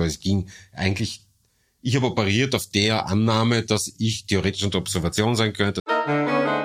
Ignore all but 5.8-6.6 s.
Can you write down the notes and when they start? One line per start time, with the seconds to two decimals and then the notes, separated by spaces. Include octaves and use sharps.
5.87 A#3 D#4 E4 A4 A#4 D#5
6.07 D3
6.27 B3 C#4
6.45 A3 D4 D#4 G#4 C5 F#5